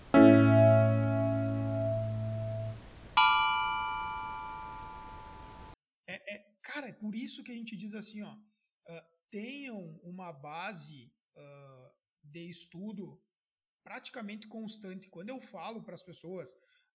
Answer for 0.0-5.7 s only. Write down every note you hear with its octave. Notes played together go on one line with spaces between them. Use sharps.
A2 C#4 E5
A5 B5 D6 F6 D7 F#7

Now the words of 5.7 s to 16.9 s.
É, é, cara, é por isso que a gente diz assim, ó, uh, tenham uma base uh, de estudo praticamente constante. Quando eu falo para as pessoas,